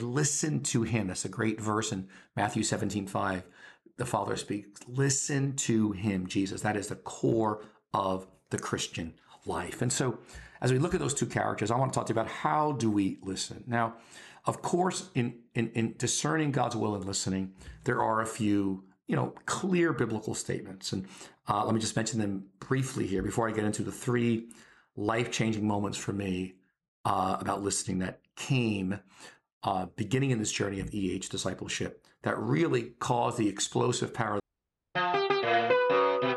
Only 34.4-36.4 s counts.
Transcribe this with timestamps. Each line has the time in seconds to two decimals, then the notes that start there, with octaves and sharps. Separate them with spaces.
34.95 F3
35.14 G4
35.30 G4
35.43 A2
35.70 B4
35.90 F#2
36.22 B2